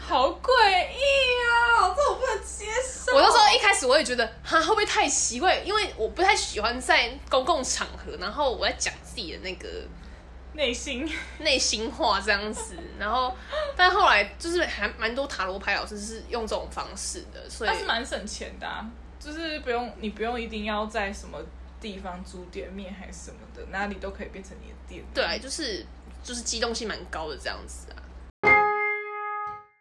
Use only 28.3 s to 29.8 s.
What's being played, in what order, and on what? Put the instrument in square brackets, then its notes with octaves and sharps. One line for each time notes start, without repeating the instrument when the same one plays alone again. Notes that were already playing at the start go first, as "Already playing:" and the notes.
[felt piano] G#4 G#5 C7